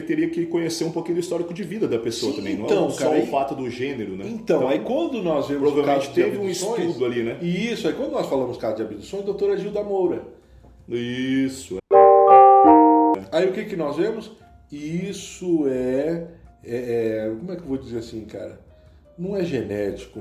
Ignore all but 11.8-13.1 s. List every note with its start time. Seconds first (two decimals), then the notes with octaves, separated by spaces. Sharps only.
11.91 G4 A#4 D5 G5 C6
12.27 G4 C5 G5 D6
12.64 D#4 A#4 F5 A#5